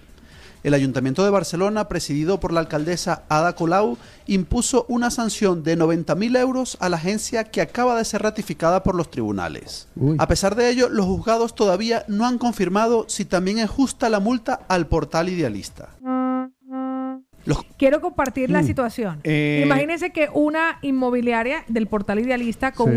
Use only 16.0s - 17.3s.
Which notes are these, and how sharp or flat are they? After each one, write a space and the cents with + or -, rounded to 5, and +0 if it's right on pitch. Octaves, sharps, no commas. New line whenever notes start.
C4 -25
C4 +0